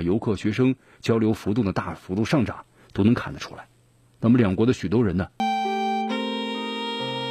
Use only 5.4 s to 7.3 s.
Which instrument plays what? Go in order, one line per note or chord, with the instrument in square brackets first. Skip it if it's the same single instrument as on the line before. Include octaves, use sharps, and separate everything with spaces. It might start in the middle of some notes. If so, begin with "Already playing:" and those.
Already playing: [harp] A3 [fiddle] G5
[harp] G4
[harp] C4 [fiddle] A#4
[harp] D#4
C3